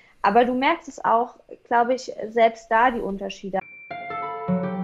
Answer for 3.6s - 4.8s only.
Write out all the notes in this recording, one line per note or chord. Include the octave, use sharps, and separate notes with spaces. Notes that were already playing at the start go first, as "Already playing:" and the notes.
D7
F5
A4
B5
F#3
G4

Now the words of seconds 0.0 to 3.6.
Aber du merkst es auch, glaube ich, selbst da die Unterschiede.